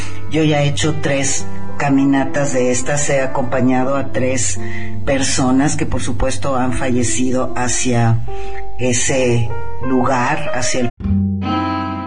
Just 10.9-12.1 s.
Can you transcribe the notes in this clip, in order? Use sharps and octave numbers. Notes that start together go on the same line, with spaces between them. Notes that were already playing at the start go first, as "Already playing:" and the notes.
F#2 G3
C4 D#4 E4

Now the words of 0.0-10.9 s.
Yo ya he hecho tres caminatas de estas, he acompañado a tres personas que por supuesto han fallecido hacia ese lugar, hacia el